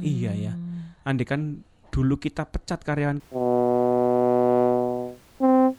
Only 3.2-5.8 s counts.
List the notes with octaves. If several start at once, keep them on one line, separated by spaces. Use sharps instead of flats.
B2
C4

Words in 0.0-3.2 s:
iya ya, andai kan dulu kita pecat karyawan